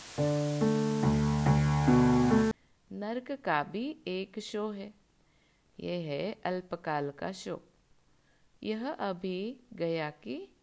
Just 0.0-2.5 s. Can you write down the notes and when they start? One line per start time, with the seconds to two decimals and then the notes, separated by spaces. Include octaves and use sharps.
0.18 D3 D5
0.61 A3
1.03 D2
1.46 D2
1.87 B2
2.31 A3